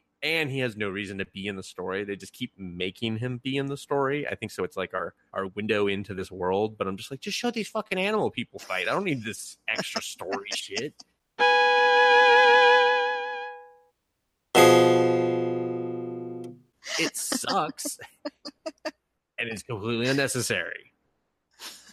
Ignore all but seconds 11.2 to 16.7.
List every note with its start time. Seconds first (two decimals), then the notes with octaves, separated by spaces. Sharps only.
11.39 B4 G#5
14.55 B2 F3 G#4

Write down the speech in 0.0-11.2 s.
and he has no reason to be in the story. They just keep making him be in the story. I think so. It's like our our window into this world. But I'm just like, just show these fucking animal people fight. I don't need this extra story shit.